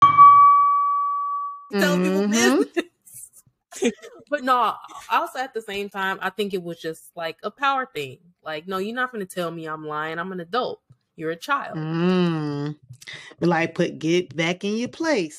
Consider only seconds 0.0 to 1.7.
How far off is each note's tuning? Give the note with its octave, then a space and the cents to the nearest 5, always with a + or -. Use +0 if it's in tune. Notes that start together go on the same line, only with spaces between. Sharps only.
D6 -45